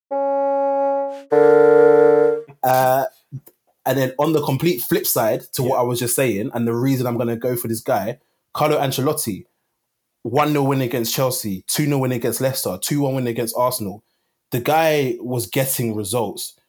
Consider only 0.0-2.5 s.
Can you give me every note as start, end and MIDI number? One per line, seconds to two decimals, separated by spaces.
0.11 1.21 61
1.32 2.33 50
1.32 2.34 70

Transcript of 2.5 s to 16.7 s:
Uh, and then on the complete flip side to what I was just saying, and the reason I'm going to go for this guy, Carlo Ancelotti, 1 0 win against Chelsea, 2 0 win against Leicester, 2 1 win against Arsenal. The guy was getting results